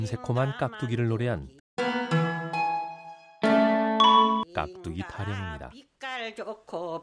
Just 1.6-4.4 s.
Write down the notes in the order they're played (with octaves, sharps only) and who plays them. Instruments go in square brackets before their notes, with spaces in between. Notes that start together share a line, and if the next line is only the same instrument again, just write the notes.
[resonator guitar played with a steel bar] A#3 B3
E3
G#5
[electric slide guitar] A3 [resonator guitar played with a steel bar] C#4 D5
[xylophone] B5 C#6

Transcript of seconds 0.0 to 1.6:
새콤한 깍두기를 노래한